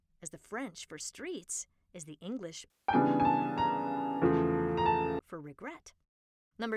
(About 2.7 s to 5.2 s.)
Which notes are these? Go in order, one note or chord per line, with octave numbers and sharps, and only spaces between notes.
G5
C#3 E3 G3 B3 D4 G#5
G#5
A5
A#5
E2 C#3 F3 A3
A#5
A5